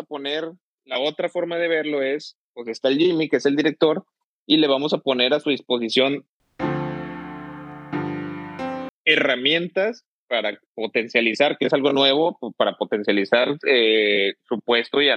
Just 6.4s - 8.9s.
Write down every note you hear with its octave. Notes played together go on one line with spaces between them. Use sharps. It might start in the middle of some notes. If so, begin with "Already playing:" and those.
D2 D3 F3 A3 C4
G2 D3 F3
C4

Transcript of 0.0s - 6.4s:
a poner la otra forma de verlo es pues está el Jimmy que es el director y le vamos a poner a su disposición